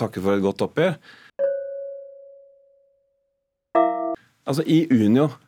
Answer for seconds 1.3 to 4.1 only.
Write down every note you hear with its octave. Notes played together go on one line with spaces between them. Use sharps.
C5 C#5
E4 A#4 E5 F5 D6 E6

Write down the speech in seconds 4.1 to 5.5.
Altså I Unio